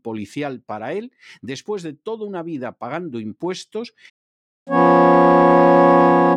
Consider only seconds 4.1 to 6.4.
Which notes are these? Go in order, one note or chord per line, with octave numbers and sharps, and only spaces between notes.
F3 B3 C#4 C#5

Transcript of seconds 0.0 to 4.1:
policial para él después de toda una vida pagando impuestos